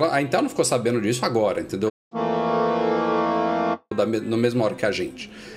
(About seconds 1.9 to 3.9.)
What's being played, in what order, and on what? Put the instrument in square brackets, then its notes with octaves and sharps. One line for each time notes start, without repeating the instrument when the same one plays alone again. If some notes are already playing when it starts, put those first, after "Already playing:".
[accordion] F2 E3 A3 A#3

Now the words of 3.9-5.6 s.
Da, na mesma hora que a gente.